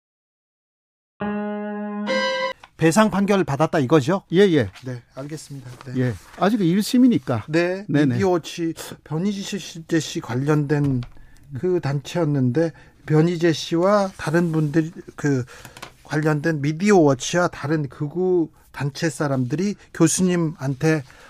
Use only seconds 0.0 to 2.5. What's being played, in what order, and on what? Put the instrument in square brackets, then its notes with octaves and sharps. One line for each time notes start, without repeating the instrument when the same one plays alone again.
[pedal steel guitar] G#3
[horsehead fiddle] C5 B5